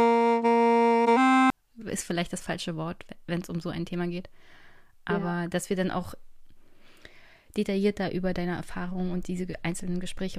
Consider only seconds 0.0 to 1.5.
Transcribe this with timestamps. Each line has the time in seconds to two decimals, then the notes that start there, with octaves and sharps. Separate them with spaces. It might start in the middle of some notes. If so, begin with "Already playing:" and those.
Already playing: A#3
0.44 A#3
1.07 A#3
1.17 C4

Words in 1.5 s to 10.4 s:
Ist vielleicht das falsche Wort, wenn es um so ein Thema geht. Aber ja. dass wir dann auch detaillierter über deine Erfahrungen und diese einzelnen Gespräche